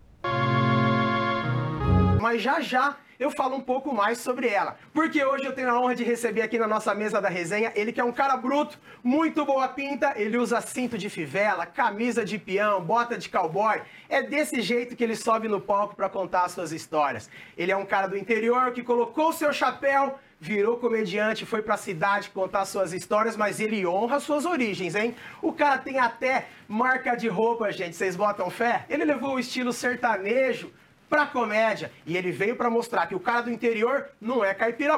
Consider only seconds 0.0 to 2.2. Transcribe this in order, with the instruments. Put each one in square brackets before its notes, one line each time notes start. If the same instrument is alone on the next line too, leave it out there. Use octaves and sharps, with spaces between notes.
[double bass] A2 C3 [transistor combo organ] F4 C#5
[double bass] B2 [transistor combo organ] D#3
[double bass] C2 F#2 [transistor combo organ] G#4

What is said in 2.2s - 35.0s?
Mas já já eu falo um pouco mais sobre ela. Porque hoje eu tenho a honra de receber aqui na nossa mesa da resenha ele que é um cara bruto, muito boa pinta, ele usa cinto de fivela, camisa de peão, bota de cowboy. É desse jeito que ele sobe no palco para contar as suas histórias. Ele é um cara do interior que colocou seu chapéu, virou comediante, foi pra cidade contar suas histórias, mas ele honra suas origens, hein? O cara tem até marca de roupa, gente, vocês botam fé? Ele levou o estilo sertanejo pra comédia e ele veio pra mostrar que o cara do interior não é caipira